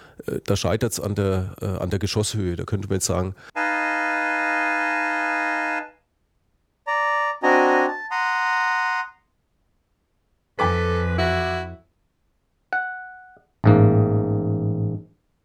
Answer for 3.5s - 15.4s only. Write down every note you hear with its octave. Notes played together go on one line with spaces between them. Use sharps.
D#4 B4 D#5 F5 G#5 A5
D5 A#5
C4 D4 F#4 D#5 G#5 A#5
A5
F#5 A#5 C6 D#6
F2 A4 B4 G#5 D6 B6
E4 F#4
F#5
A1 G#2 A#3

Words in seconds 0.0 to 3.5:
Äh, da scheitert es an der, äh, an der Geschosshöhe. Da könnte man jetzt sagen,